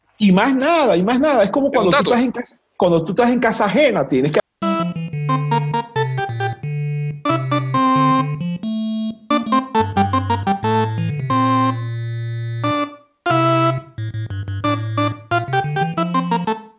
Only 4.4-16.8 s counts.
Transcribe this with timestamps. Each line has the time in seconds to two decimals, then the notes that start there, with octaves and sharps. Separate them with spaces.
4.62 G3 E4
4.80 F3
4.96 E3
5.13 D3
5.29 C4
5.51 A#3
5.74 A#3
5.96 C3 A4
6.18 G4
6.29 A#2
6.40 G4
6.63 D3
7.25 D4
7.29 C3 E4
7.52 D4
7.74 C4
7.96 D3
8.19 D3
8.41 F3
8.63 A3
9.30 A#3 D4
9.46 A3
9.52 C4
9.75 A3
9.80 G2
9.96 G2 G3
10.13 C4
10.30 A#3
10.47 G3
10.63 A2 A3
10.98 E3
11.09 D3
11.20 C3
11.30 A#2 C4
12.64 D4
13.26 F4
13.30 C3 E4
13.98 A2
14.14 A2
14.30 G2
14.48 G2
14.64 A2 D4
14.98 D4
15.31 A#2 F4
15.48 C3 G4
15.64 D3
15.76 G4
15.81 E3
15.97 F3 E4
16.14 C4
16.31 A#3
16.47 A3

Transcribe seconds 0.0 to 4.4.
Y más nada, y más nada. Es como cuando tú estás en casa, cuando tú estás en casa ajena, tienes que